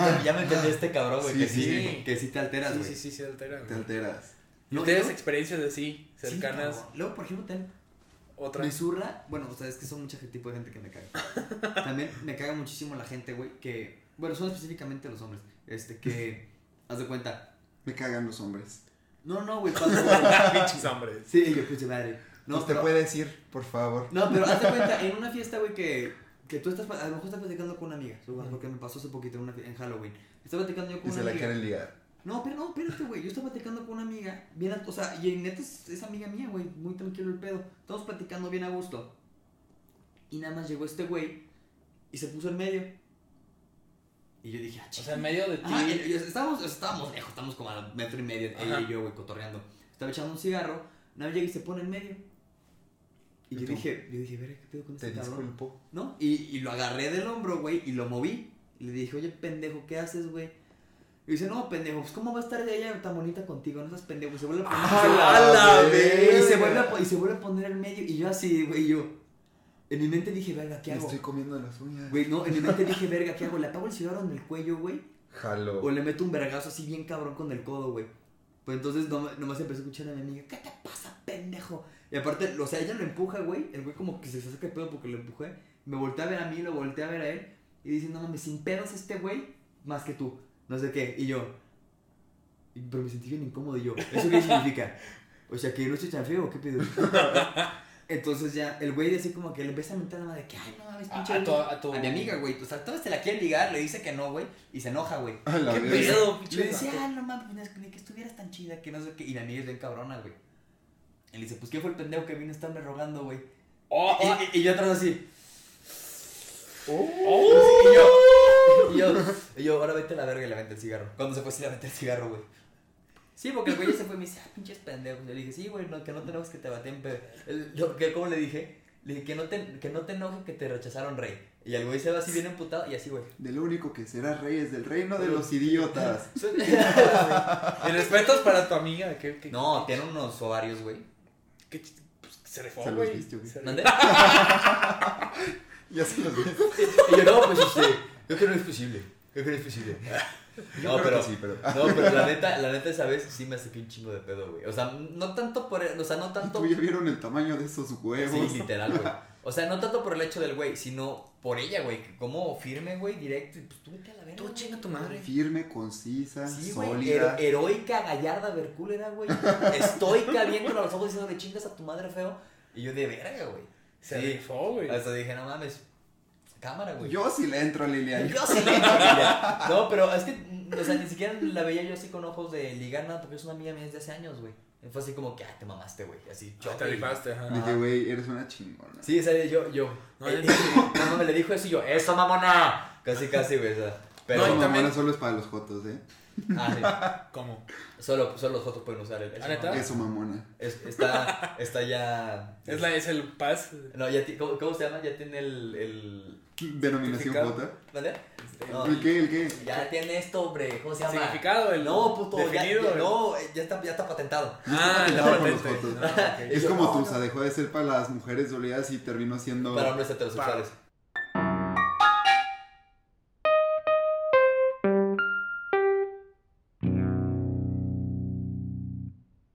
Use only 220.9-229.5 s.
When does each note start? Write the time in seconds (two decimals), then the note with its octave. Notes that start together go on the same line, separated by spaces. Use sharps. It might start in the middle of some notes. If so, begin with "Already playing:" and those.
221.16 A6
221.35 C2 F#2
221.76 C#6 D6 A#6
222.00 G#5 D#6 F6 G#6
222.25 G5 G#6 A#6 F7
223.45 D#5
223.87 D#5
224.33 C5
224.84 G3
225.19 F6
225.73 G4
226.83 B1 F#2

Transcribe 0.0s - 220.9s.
ya me entendí este cabrón, güey. Sí, que, sí, sí. que sí te alteras, Sí, güey. sí, sí, se altera. Te güey. alteras. ¿Y No, ustedes yo- experiencias así, Sí, cercanas? Luego, por ejemplo, también otra. Me zurra, bueno, o sea, es que son mucho tipo de gente que me caga. También me caga muchísimo la gente, güey, que, bueno, son específicamente los hombres, este, que, haz de cuenta, Me cagan los hombres. no, no, güey, Pinches hombres. sí, yo, pinche madre, no, No te pero, puedes ir, por favor. no, pero haz de cuenta, en una fiesta, güey, que, que tú estás, a lo mejor estás platicando con una amiga, porque me pasó hace poquito en, una, en Halloween, estaba platicando yo con Y se una la amiga, quieren ligar. no, pero no, espérate, güey. Yo estaba platicando con una amiga, bien, o sea, y neta es, es amiga mía, güey, muy tranquilo el pedo. Estamos platicando bien a gusto. Y nada más llegó este güey y se puso en medio. Y yo dije, ah, O chica. sea, en medio de ti. Ah, y- y estábamos, estábamos lejos, estábamos como a metro y medio, ella y yo, güey, cotorreando. Estaba echando un cigarro, más llega y se pone en medio. Y ¿Y yo tú? dije, yo dije, verga, ¿qué pedo con Te este cabrón? disculpo. ¿No? Y, y lo agarré del hombro, güey, y lo moví. Y le dije, oye, pendejo, ¿qué haces, güey? Y dice, no, pendejo, pues ¿cómo va a estar ella tan bonita contigo? No seas pendejo. Y se vuelve a poner, ¡A se vuelve- la ¡A la verga! y, se vuelve a, y se vuelve a poner en medio. Y yo así, güey, yo. En mi mente dije, verga, ¿qué Me hago? estoy comiendo las uñas. Güey, no, en mi mente dije, verga, ¿qué hago? ¿Le apago el cigarro en el cuello, güey? Jalo. O le meto un vergazo así bien cabrón con el codo, güey. Pues entonces no, nomás empecé a escuchar a mi amiga, ¿qué te pasa, pendejo? Y aparte, o sea, ella lo empuja, güey. El güey como que se saca el pedo porque lo empujé. Me volteé a ver a mí, lo volteé a ver a él. Y dice, no mames, sin pedos este güey, más que tú. No sé qué. Y yo, pero me sentí bien incómodo y yo. ¿Eso qué significa? O sea, que no estoy tan feo, ¿o ¿qué pedo? Entonces ya, el güey así como que le empieza a mentar la madre de que, ay, no mames, pinche. a tu- a tu- mi amiga, güey. O sea, todos te la quieren ligar, le dice que no, güey. Y se enoja, güey. A la ¿Qué pedo, pinche Le decía, vato? ah, no mames, pues, ni que estuvieras tan chida, que no sé qué. Y la amiga es bien cabrona, güey. Y le dice, pues, ¿qué fue el pendejo que vino a estarme rogando, güey? Oh, oh, Y, y- y yo atrás así. oh. Y yo, y yo, y yo, ahora vete a la verga y le aventé el cigarro. Cuando se fue, sí le aventé el cigarro, güey. Sí, porque el güey ya se fue y me dice, ah, pinches pendejos. Y le dije, sí, güey, no, que no tenemos que te baten, pero. el- yo, que, ¿Cómo le dije? Le dije, que no, te, que no te enoje que te rechazaron, rey. Y el güey se va así bien emputado y así, güey. De lo único que serás rey es del reino de los idiotas. Y respetos para tu amiga. ¿qué, qué, no, tiene unos ovarios, güey. qué pues, se Se los güey. viste, güey. Se ¿Mande? Ya se los ves. Y yo, no, pues este, creo que no es posible. Es posible. Yo No, pero, que sí, pero. no, pero la neta, la neta esa vez sí me saqué un chingo de pedo, güey. O sea, no tanto por, el- o sea, no tanto. ¿Tú ya vieron el tamaño de esos huevos? Sí, literal, güey. O sea, no tanto por el hecho del güey, sino por ella, güey. que Como firme, güey, directo. Y pues tú vete a la verga. Tú güey. chinga tu madre. Firme, concisa, Sí, güey. sólida. hero- heroica, gallarda, vercúlera, güey. Estoica, viendo a los ojos diciendo, le chingas a tu madre feo. Y yo de verga, güey. Se Sí. rifó, güey. Hasta dije, no mames. Cámara, güey. Yo sí le entro, Lilian. Yo sí le entro, Lilia. No, pero es que, o sea, ni siquiera la veía yo así con ojos de ligar nada, porque es una amiga mía desde hace años, güey. Fue así como que, ah, te mamaste, güey. Así, Ah, choque te rifaste, ajá. Dije, güey, eres una chingona. Sí, o sea, yo, yo. No, eh, no, no, me le dijo eso y yo, ¡eso, mamona! Casi, casi, güey, o sea. Pero, No, y también- mamona solo es para los jotos, ¿eh? Ah, ¿Cómo? sí. Solo, solo los fotos pueden usar el. ¿Ah, neta? mamona. Eso, mamona. Es- está, está ya. Es, la, es el paz. No, ya, ti- ¿cómo, cómo se llama? Ya tiene el. el... Denominación jota. ¿Vale? No, ¿El qué? ¿El qué? ya tiene esto, hombre. ¿Cómo se llama? Significado, el No, puto. ya- definido, ya- el- no, ya está, ya está patentado. Ah, la Con los patente. fotos. Ah, ok. Es yo, como no, Tusa, no. dejó de ser para las mujeres dolidas y terminó siendo Para hombres heterosexuales.